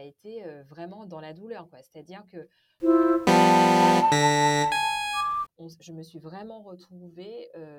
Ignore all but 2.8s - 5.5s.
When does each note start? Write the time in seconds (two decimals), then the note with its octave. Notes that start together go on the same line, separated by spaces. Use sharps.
2.81 E4 F4 C5
3.27 F3 G3 B3 A5
4.12 D3 A#6 B6
4.72 G#5
5.14 D6